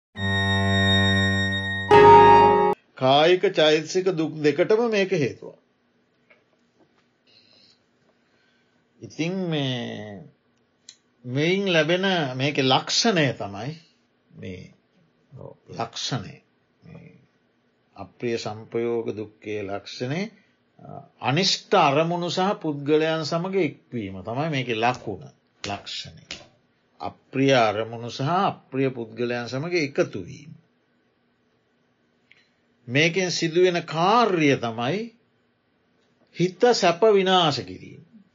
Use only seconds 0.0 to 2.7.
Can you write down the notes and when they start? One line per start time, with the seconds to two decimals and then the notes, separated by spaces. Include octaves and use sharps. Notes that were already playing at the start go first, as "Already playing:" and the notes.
0.18 G2 A#6
1.91 G#1 F#3 C#4 G#4 G#5 A#5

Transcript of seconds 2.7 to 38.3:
කායික චෛතසික දුක් දෙකටම මේක හේතුව. ඉතිං මේ මෙයින් ලැබෙන මේක ලක්ෂණය තමයි මේ ලක්ෂණය අප්‍රිය සම්පයෝග දුක්කේ ලක්ෂණය අනිෂ්ට අරමුණු සහ පුද්ගලයන් සමඟ එක්වීම තමයි මේක ලක්වුණ ලක්ෂණය. අප්‍රිය අරමුණු සහ අප්‍රිය පුද්ගලයන් සමඟ එකතුවීම. මේකෙන් සිදුවෙන කාර්ය තමයි හිත සැප විනාශ කිරීම.